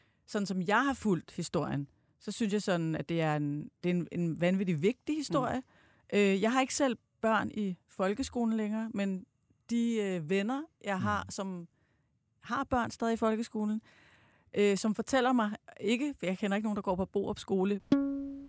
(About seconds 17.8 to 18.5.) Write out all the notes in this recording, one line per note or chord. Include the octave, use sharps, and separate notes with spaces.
C#4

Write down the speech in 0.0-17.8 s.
sådan som jeg har fulgt historien, så synes jeg sådan, at det er en, det er en, en vanvittig vigtig historie. Mm. Øh, jeg har ikke selv børn i folkeskolen længere, men de øh, venner, jeg har, mm. som har børn stadig i folkeskolen, øh, som fortæller mig, ikke, for jeg kender ikke nogen, der går på Borup skole,